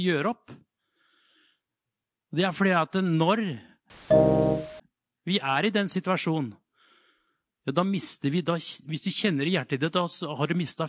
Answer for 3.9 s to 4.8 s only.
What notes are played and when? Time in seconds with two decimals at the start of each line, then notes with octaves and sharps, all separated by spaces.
4.11 C2 D#3 D#5